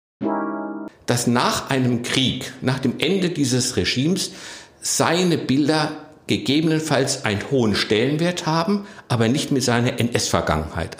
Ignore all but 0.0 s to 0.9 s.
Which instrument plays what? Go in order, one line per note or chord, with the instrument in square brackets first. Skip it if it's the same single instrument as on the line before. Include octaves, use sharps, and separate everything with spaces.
[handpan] G#3 C#4 D#4 E4 G4 A#4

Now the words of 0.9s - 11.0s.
dass nach einem Krieg, nach dem Ende dieses Regimes, seine Bilder gegebenenfalls einen hohen Stellenwert haben, aber nicht mit seiner NS-Vergangenheit.